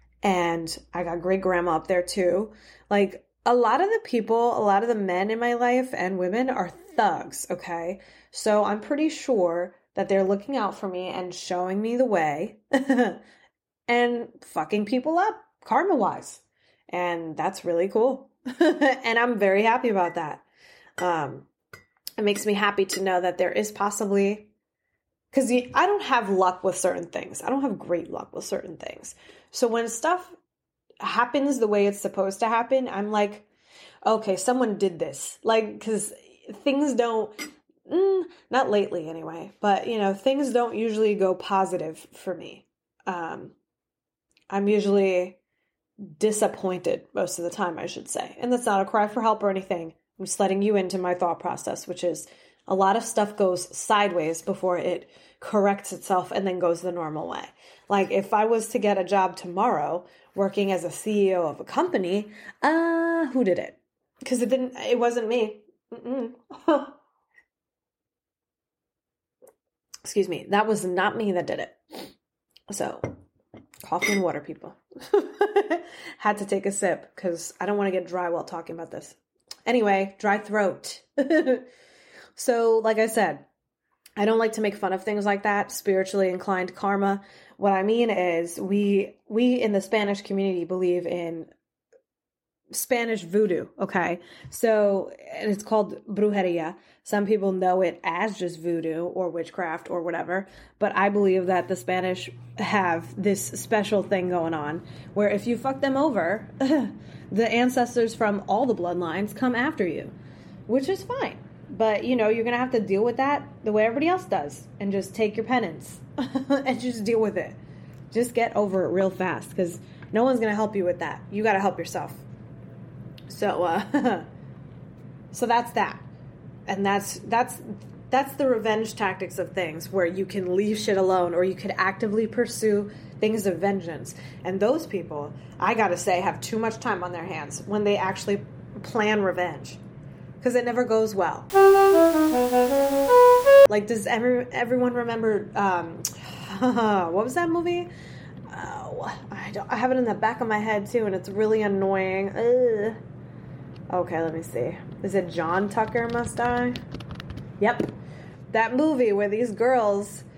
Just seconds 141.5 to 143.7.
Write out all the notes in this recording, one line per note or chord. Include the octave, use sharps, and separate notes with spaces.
G4
G4
E4
D#4
B3
B3
C#4
C#4
B4
C#5